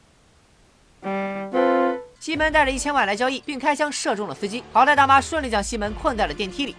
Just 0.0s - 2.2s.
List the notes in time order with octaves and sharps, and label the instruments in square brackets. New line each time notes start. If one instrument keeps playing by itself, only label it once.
[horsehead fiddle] G3
[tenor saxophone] C4 [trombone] F4 [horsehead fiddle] A4 B4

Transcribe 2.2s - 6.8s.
西门带着一千万来交易，并开枪射中了司机。好在大妈顺利将西门困在了电梯里。